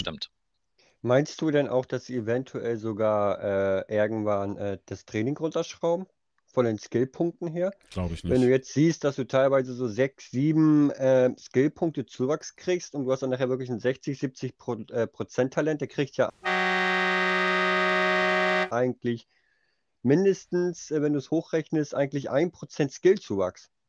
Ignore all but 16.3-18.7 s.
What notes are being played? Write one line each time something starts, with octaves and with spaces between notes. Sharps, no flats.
F#3 G4 D#5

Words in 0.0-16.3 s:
stimmt. Meinst du denn auch, dass sie eventuell sogar äh, irgendwann äh, das Training runterschrauben? Von den Skillpunkten her? Glaube ich nicht. Wenn du jetzt siehst, dass du teilweise so sechs, sieben äh, Skillpunkte Zuwachs kriegst und du hast dann nachher wirklich ein 60, 70 Pro, äh, Prozent Talent, der kriegt ja